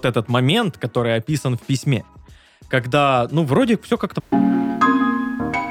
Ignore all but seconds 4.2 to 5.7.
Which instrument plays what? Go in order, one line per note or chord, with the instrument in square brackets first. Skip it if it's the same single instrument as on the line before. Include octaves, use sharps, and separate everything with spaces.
[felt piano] C#3 [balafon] G3 A#3
[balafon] F4
[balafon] C4 C#4 A#4 [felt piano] C6 D#6 G#6
[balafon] A#3
[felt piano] D#2
[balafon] F5 G5 B5 [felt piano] C#7